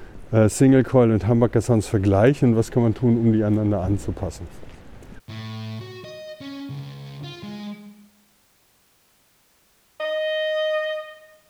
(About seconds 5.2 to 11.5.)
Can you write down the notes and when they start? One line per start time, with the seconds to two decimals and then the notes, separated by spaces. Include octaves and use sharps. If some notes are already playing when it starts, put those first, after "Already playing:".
5.29 A2
5.81 F#4
6.04 D#5
6.41 C#4
6.70 C#2
7.24 F4
7.43 G#3
10.00 D#5